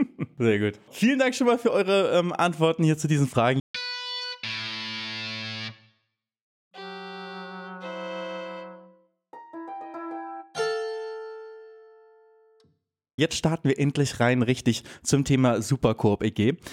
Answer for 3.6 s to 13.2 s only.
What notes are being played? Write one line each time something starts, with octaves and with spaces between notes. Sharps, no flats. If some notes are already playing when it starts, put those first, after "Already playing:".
B4
A2
F#3 G4
E4 C5
A#5
E4
G5
D#5
E4
G5
A4 F5 G5